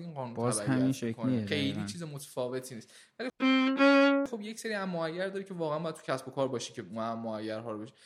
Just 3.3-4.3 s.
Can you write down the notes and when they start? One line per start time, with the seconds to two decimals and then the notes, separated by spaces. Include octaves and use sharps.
3.41 C4
3.78 C#4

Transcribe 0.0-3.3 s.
این قانون باز همین شکلیه خیلی چیز متفاوتی نیست. ولی